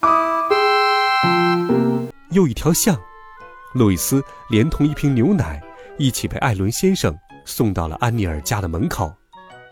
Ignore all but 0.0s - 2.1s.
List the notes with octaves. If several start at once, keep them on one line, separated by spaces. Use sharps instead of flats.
E4 D6 D#6
G#4 G5 C6 E6
F3
C3 A#3 B3